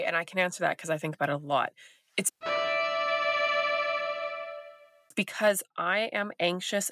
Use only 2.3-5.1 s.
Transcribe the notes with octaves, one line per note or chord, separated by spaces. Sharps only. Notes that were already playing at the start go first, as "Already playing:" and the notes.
D5 E5